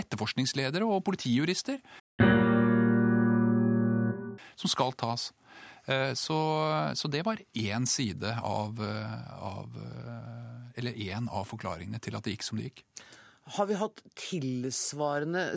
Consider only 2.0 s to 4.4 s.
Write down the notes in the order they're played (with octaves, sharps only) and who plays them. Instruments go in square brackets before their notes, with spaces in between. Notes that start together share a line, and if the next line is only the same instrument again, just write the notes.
[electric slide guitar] A#2 F#3 G3 A#3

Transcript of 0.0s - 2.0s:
etterforskningsledere og politijurister